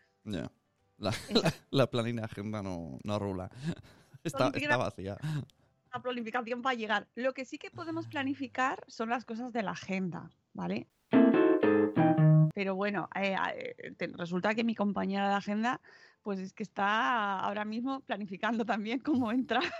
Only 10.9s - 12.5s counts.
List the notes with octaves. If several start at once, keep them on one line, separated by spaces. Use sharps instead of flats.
A3 A#3 C4 E4
D#4 E4 F#4 A4 C5
G#2 D#4 G#4 A4 C5
B2 E3 D#4 G5
D#3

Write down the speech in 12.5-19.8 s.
Pero bueno, eh, eh, resulta que mi compañera de agenda, pues es que está ahora mismo planificando también cómo entra.